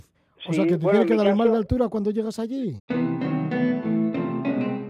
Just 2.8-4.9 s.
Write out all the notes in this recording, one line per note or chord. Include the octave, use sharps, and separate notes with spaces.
F2 C3 E3 B3
C2 C3 D#3 F#3 C4
E2 B2 F#3 A3 B3
A2 E3 A3
E2 C3 F3 A3 C4
C2 B2 G#3 C#4
C4